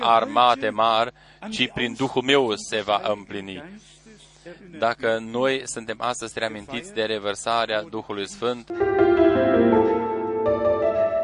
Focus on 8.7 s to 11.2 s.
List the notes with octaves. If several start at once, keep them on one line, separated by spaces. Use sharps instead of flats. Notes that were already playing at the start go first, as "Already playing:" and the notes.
Already playing: F4
G4
F4
E4
C4
A#3
A4
D5
D5
E5